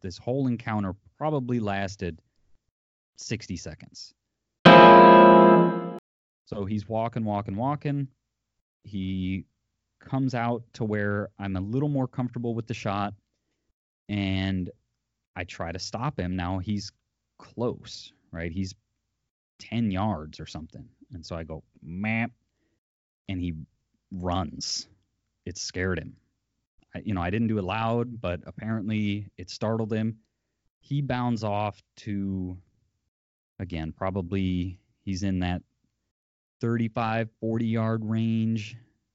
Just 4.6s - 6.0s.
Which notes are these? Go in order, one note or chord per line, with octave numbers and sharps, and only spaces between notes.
F3 G#3 A#3 C4 C#4 E4